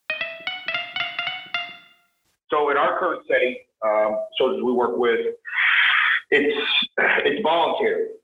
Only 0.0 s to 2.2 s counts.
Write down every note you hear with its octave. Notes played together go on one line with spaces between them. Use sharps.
D#5
E5
F#5
E5
F5
F#5
F5
F5
F#5
F5